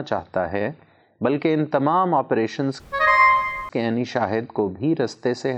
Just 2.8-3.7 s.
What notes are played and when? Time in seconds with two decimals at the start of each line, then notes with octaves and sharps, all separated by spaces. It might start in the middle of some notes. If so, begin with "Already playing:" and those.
2.93 C#5
3.00 D#5
3.07 C6